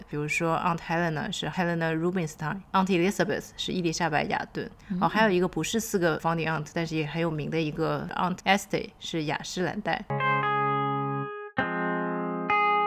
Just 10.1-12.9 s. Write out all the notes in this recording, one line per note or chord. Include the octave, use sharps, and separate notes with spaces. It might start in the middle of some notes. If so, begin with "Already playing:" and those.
Already playing: C#3 G#3 C#4
C5
G#4
F3 G#3 C4
G#4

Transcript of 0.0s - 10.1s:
比如说 Aunt Helena 是 Helena Rubinstein，Aunt Elizabeth 是伊丽莎白雅顿。哦，还有一个不是四个 founding aunt，但是也很有名的一个 Aunt Estee 是雅诗兰黛。